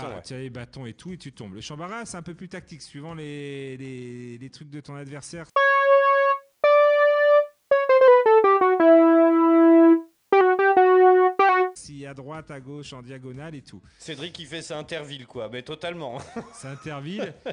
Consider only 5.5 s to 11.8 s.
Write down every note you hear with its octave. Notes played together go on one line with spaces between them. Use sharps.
C#5
D5
C#5
C5
C5
B4
A4
G4
F#4
E4
G4
F#4
G4
F#4
G4
F#4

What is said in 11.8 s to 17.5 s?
si à droite, à gauche, en diagonale et tout. Cédric, il fait ça Interville, quoi. Mais totalement. C'est interville.